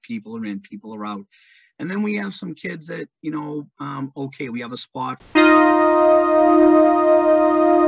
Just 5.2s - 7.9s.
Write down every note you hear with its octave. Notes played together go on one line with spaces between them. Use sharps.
D#4 F4 D#5